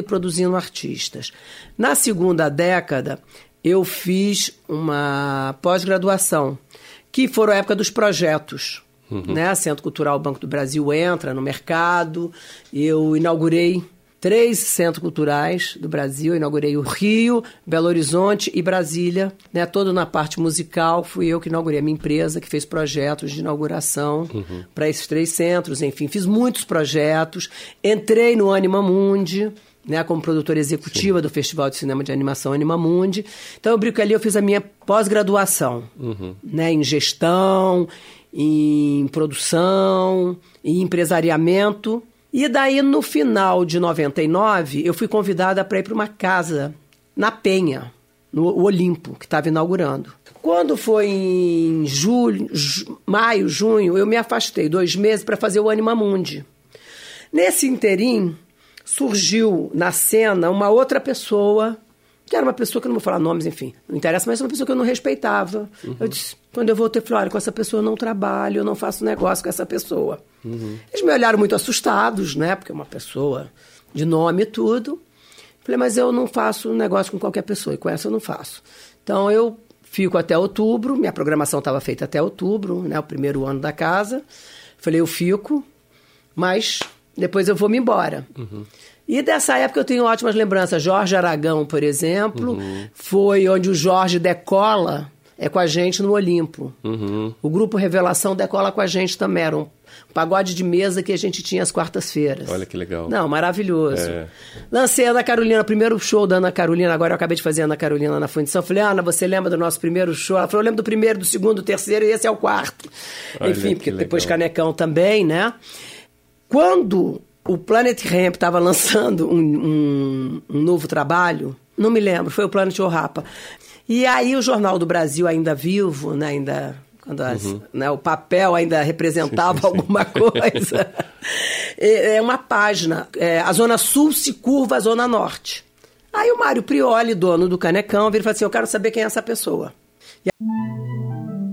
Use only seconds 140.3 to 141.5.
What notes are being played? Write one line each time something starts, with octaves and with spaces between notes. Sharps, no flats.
A3
A5
B2 B5
B2
B5
A3
D#3 G5
G3 E5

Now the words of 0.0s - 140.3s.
produzindo artistas. Na segunda década, eu fiz uma pós-graduação, que foram a época dos projetos. Uhum. Né? Centro Cultural Banco do Brasil entra no mercado. Eu inaugurei três centros culturais do Brasil. Eu inaugurei o Rio, Belo Horizonte e Brasília. Né? Todo na parte musical. Fui eu que inaugurei a minha empresa, que fez projetos de inauguração uhum. para esses três centros. Enfim, fiz muitos projetos. Entrei no Anima Mundi né, como produtora executiva Sim. do Festival de Cinema de Animação Anima Mundi. Então eu brinco ali, eu fiz a minha pós-graduação, uhum. né, em gestão, em produção, em empresariamento. E daí, no final de 99, eu fui convidada para ir para uma casa na Penha, no Olimpo, que estava inaugurando. Quando foi em julho, ju- maio, junho, eu me afastei dois meses para fazer o Anima Mundi. Nesse interim, surgiu na cena uma outra pessoa, que era uma pessoa que eu não vou falar nomes, enfim, não interessa, mas uma pessoa que eu não respeitava. Eu disse, quando eu voltei, falei, olha, com essa pessoa eu não trabalho, eu não faço negócio com essa pessoa. Eles me olharam muito assustados, né, porque é uma pessoa de nome e tudo. Falei, mas eu não faço negócio com qualquer pessoa, e com essa eu não faço. Então eu fico até outubro, minha programação estava feita até outubro, né, o primeiro ano da casa. Falei, eu fico, mas depois eu vou me embora. E dessa época eu tenho ótimas lembranças. Jorge Aragão, por exemplo, foi onde o Jorge decola, é com a gente no Olimpo. O grupo Revelação decola com a gente também. Era um pagode de mesa que a gente tinha às quartas-feiras. Olha que legal. Não, maravilhoso. É. Lancei a Ana Carolina, primeiro show da Ana Carolina, agora eu acabei de fazer a Ana Carolina na fundição. Falei, Ana, você lembra do nosso primeiro show? Ela falou, eu lembro do primeiro, do segundo, do terceiro e esse é o quarto. Olha Enfim, que porque legal. depois Canecão também, né? Quando o Planet Ramp estava lançando um, um- um novo trabalho, não me lembro, foi o Planet Rapa. E aí o Jornal do Brasil ainda vivo, né, ainda quando as- né, o papel ainda representava alguma coisa. é é uma página, é, a Zona Sul se curva à Zona Norte. Aí o Mário Prioli, dono do Canecão, vira e fala assim, eu quero saber quem é essa pessoa. E